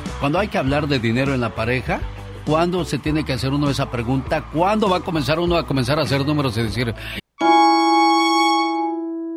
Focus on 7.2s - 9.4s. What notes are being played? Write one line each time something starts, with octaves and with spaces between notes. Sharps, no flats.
E4 F4 G#5 C#6